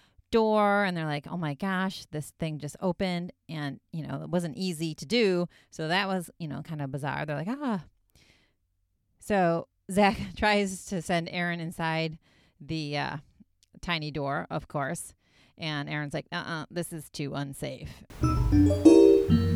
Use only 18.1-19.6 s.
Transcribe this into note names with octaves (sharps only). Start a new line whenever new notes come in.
D2 B2 D#4 E6
G#1
F#2 D4
G#4 D5
D#4 E4 G4 A#4 C#5
F#2 E3 A#3